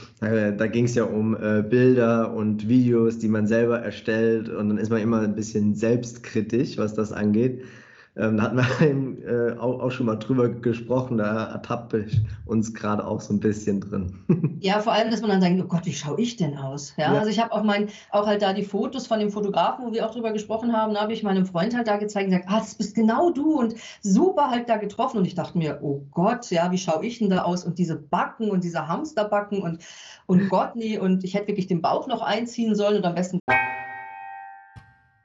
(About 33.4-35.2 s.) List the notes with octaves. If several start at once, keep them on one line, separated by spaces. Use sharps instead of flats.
G5 A5 G6 A#6 C#7 D#7